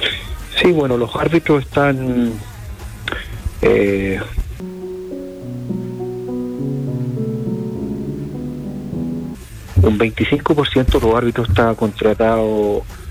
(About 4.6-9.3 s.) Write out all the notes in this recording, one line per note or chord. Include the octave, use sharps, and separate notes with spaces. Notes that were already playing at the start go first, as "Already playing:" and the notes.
Already playing: F#3
F#4
C#4
B2
F#3
F#4
B3
C#3
B2
A3
F#3
C#2
D3
B3
G3
E2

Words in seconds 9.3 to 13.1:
un 25% de los árbitros está contratado